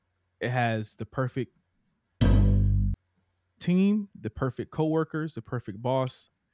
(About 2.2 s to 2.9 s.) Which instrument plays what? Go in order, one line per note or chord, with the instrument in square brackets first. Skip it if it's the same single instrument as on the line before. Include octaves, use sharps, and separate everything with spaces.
[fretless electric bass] G1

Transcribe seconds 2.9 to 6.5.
team, the perfect coworkers, the perfect boss,